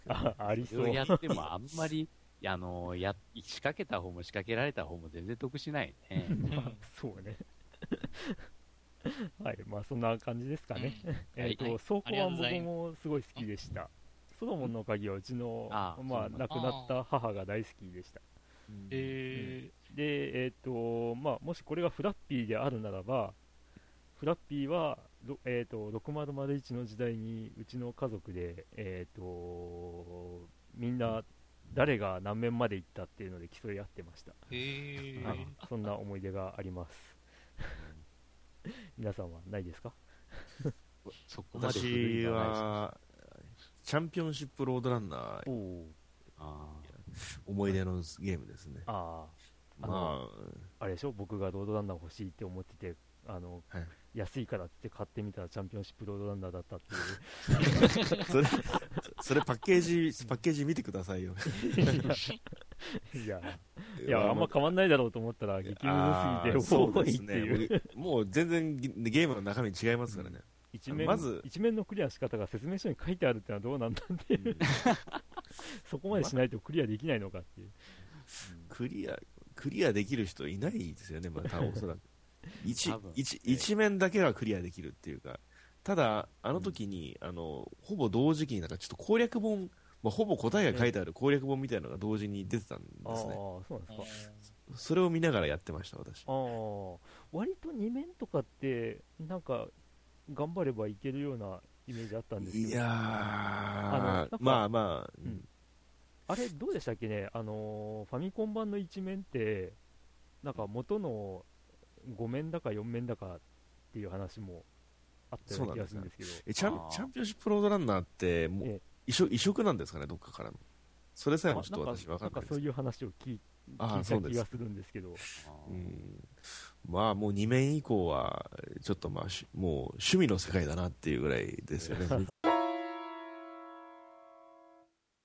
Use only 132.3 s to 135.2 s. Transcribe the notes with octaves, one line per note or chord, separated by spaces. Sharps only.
E4 F4 C#5 A#5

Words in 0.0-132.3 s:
あ、ありそう。やってもあんまり、あの、や、仕掛けた方も仕掛けられた方も全然得しないね。そうね。はい、まあそんな感じですかね。うん、 えっと、倉庫は僕もすごい好きでした。ソロモンの鍵はうちの、あまあ亡くなった母が大好きでした。えー、で、えっ、ー、と、まあもしこれがフラッピーであるならば、フラッピーは、えっ、ー、と、6001の時代にうちの家族で、えっ、と、みんな誰が何面まで行ったっていうので競い合ってました。へはい、そんな思い出があります。皆さんはないですか？そこまで私は、チャンピオンシップロードランナー、あ思い出のゲームですね。ああ。まあ、あれでしょ？僕がロードランナー欲しいって思ってて、あの、はい、安いからって買ってみたらチャンピオンシップロードランナーだったっていう。それ、それパッケージ、パッケージ見てくださいよ。いや、いや、あんま変わんないだろうと思ったら、激ムズすぎて多いっていう。ね、もう全然ゲームの中身違いますからね。一面まず一面のクリア仕方が説明書に書いてあるってのはどうなんだっていう、そこまでしないとクリアできないのかっていう。クリア、クリアできる人いないですよね、またおそらく。一、一、一面だけはクリアできるっていうか、ただ、あの時に、うん、あの、ほぼ同時期になんかちょっと攻略本、まあ、ほぼ答えが書いてある攻略本みたいなのが同時に出てたんですね。ああ、そうなんですか。それを見ながらやってました、私。ああ、割と二面とかって、なんか、頑張ればいけるようなイメージあったんですけど。いやー、あのまあまあ、うん。あれ、どうでしたっけね？あの、ファミコン版の一面って、なんか元の 5面だか4面だかっ ていう話もあったような気がするんですけど。えチャン、チャンピオンシップロードランナーって、もう、移植移植なんですかね、どっかからの。それさえもちょっと私分かんないなんかそういう話を聞い聞いた気がするんですけど。うん、まあもう2面以降は、ちょっとまあ、もう趣味の世界だなっていうぐらいですよね、